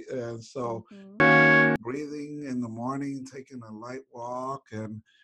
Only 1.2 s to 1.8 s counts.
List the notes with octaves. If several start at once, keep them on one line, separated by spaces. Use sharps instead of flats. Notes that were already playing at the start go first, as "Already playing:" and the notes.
Already playing: D#3 A#3 C#4 F#4 A#4 C#5